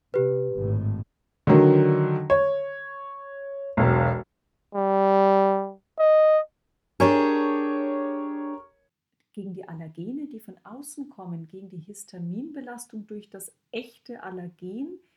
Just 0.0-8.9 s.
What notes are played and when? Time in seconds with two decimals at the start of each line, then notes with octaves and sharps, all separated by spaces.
0.14 C3 G4 B4
0.53 G#1 A2
1.47 D3 D#3 F#3
2.30 C#5
3.77 E1 B1
4.75 G3
5.99 D#5
7.00 D4 G4 G#4 A#4 C#5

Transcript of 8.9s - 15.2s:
gegen die Allergene, die von außen kommen, gegen die Histaminbelastung durch das echte Allergen,